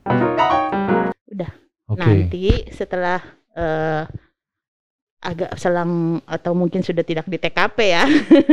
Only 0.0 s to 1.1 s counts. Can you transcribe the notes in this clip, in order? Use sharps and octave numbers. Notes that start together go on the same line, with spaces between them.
B2 G3
D#4 F4 A#4 C#5
D#5 E5 F#5 A#5 B5 D#6
D#4 C#5 G5 C#6
G3
C2 F#3 G#3 A#3